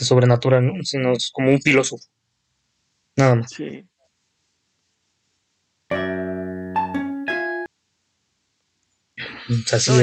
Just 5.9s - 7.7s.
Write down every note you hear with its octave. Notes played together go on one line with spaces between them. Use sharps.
F#2 D5 E5
A5
C#4
F4 E5 G#5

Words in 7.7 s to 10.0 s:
Así